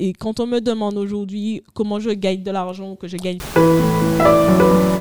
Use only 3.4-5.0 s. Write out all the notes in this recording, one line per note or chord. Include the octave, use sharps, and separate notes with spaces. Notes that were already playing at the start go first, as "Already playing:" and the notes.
E3 B4
A2
A2
E5
E3 D5
F#2
B4
F#2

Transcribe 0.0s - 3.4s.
Et quand on me demande aujourd'hui comment je gagne de l'argent ou que je gagne